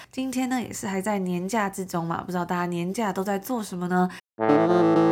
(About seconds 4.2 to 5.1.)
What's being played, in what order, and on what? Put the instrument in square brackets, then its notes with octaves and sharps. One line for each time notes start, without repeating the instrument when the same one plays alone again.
[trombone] A2
[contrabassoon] D3
E3
[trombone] A2 [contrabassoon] F3
[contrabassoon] E3
E3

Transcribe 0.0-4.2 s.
今天呢，也是还在年假之中嘛，不知道大家年假都在做什么呢？